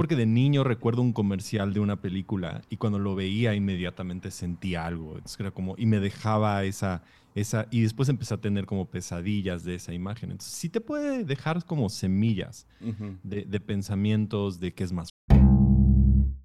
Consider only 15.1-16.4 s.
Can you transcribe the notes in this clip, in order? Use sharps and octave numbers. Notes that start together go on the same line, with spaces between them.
C2 G#2